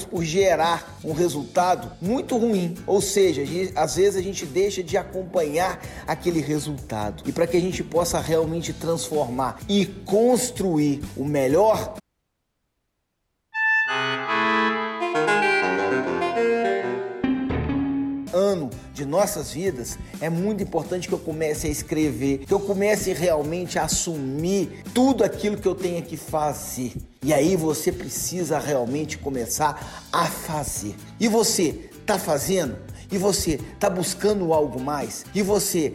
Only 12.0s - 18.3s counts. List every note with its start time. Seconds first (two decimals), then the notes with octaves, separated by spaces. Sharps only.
13.54 A5
13.87 C3 G#4 F#6
14.27 A3 E4 G#4
15.01 F4
15.14 D#3
15.27 G#3
15.42 G4
15.62 F#2
15.77 G2
15.90 C3
16.05 F2
16.21 F4
16.36 A#3
16.64 G3
16.82 B2
17.24 C4
17.49 D#1 D#2 B2 D3
17.69 C#4